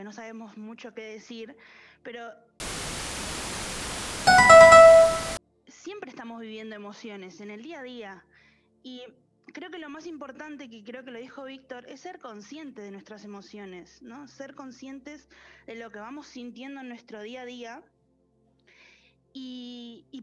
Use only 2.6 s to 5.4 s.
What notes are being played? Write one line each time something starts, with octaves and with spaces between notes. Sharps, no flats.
F#5
B5
E5
B5
E5